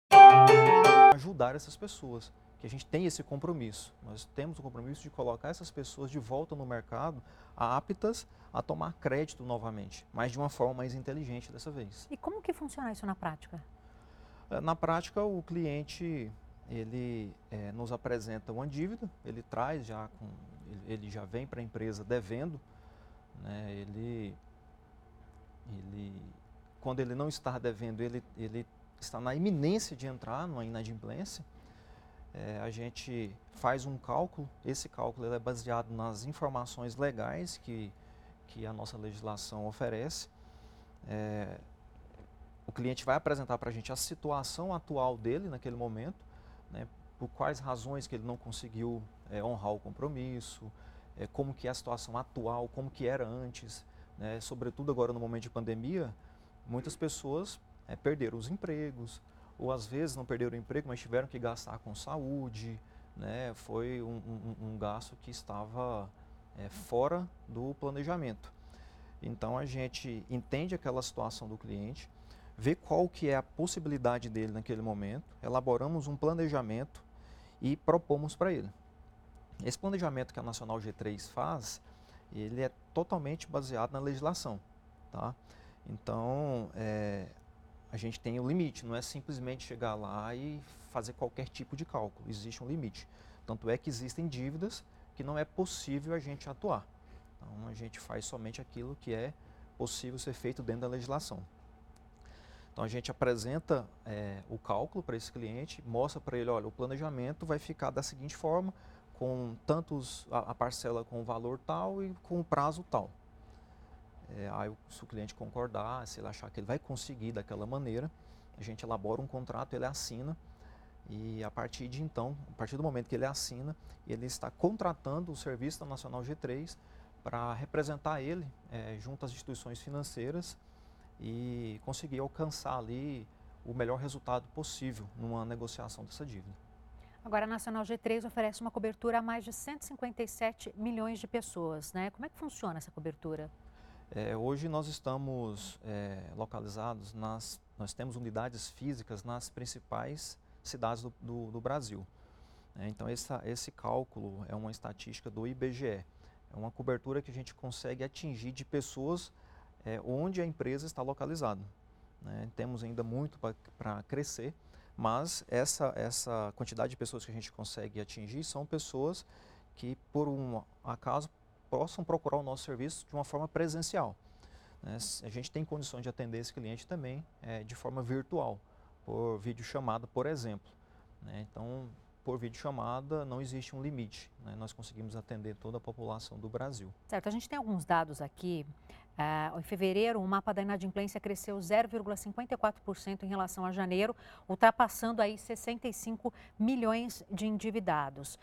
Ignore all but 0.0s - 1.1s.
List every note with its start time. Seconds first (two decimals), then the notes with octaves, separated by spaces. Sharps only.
0.11 C4 G4 G5
0.30 C3
0.47 C3 A4 A5
0.66 F#3
0.84 C4 G4 G5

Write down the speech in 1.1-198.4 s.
ajudar essas pessoas que a gente tem esse compromisso. Nós temos o compromisso de colocar essas pessoas de volta no mercado, aptas a tomar crédito novamente, mas de uma forma mais inteligente dessa vez. E como que funciona isso na prática? É, na prática, o cliente ele é, nos apresenta uma dívida, ele traz já com, ele já vem para a empresa devendo, né, ele, ele, quando ele não está devendo, ele, ele está na iminência de entrar numa inadimplência, é, a gente faz um cálculo, esse cálculo é baseado nas informações legais que, que a nossa legislação oferece. É, o cliente vai apresentar para a gente a situação atual dele naquele momento, né, por quais razões que ele não conseguiu é, honrar o compromisso, é, como que é a situação atual, como que era antes, né, sobretudo agora no momento de pandemia, muitas pessoas é, perderam os empregos, ou às vezes não perderam o emprego, mas tiveram que gastar com saúde, né? foi um, um, um gasto que estava é, fora do planejamento. Então a gente entende aquela situação do cliente, vê qual que é a possibilidade dele naquele momento, elaboramos um planejamento e propomos para ele. Esse planejamento que a Nacional G3 faz, ele é totalmente baseado na legislação, tá? Então, é, a gente tem o um limite, não é simplesmente chegar lá e fazer qualquer tipo de cálculo, existe um limite. Tanto é que existem dívidas que não é possível a gente atuar. Então, a gente faz somente aquilo que é possível ser feito dentro da legislação. Então a gente apresenta é, o cálculo para esse cliente, mostra para ele, olha, o planejamento vai ficar da seguinte forma, com tantos a, a parcela com o valor tal e com o prazo tal. É, aí se o cliente concordar, se ele achar que ele vai conseguir daquela maneira, a gente elabora um contrato, ele assina e a partir de então, a partir do momento que ele assina, ele está contratando o serviço Nacional G3 para representar ele é, junto às instituições financeiras e conseguir alcançar ali o melhor resultado possível numa negociação dessa dívida. Agora, a Nacional G3 oferece uma cobertura a mais de 157 milhões de pessoas, né? Como é que funciona essa cobertura? É, hoje nós estamos é, localizados nas, nós temos unidades físicas nas principais cidades do, do, do Brasil. É, então essa, esse cálculo é uma estatística do IBGE, é uma cobertura que a gente consegue atingir de pessoas é, onde a empresa está localizada. Né? Temos ainda muito para crescer, mas essa, essa quantidade de pessoas que a gente consegue atingir são pessoas que, por um acaso, possam procurar o nosso serviço de uma forma presencial. Né? A gente tem condições de atender esse cliente também é, de forma virtual, por videochamada, por exemplo. Né? Então, por videochamada não existe um limite. Né? Nós conseguimos atender toda a população do Brasil. Certo, a gente tem alguns dados aqui. Uh, em fevereiro, o mapa da inadimplência cresceu 0,54% em relação a janeiro, ultrapassando aí 65 milhões de endividados.